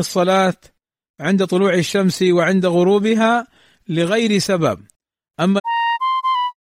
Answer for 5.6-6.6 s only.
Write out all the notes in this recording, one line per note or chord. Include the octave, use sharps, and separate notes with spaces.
A#5
C6
C6
B5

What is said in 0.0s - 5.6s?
الصلاة عند طلوع الشمس وعند غروبها لغير سبب. أما